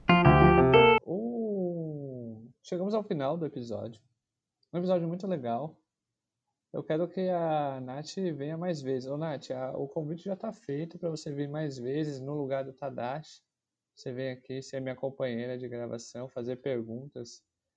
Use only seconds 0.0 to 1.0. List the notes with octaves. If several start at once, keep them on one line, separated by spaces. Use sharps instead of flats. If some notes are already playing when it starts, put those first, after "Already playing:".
F3 F4
D2 G4
F3
C3
A#3 A4